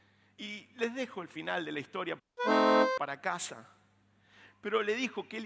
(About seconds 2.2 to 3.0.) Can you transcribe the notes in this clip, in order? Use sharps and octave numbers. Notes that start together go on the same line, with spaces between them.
B4
A3 C4 D#4 C5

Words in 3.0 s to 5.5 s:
para casa. Pero le dijo que él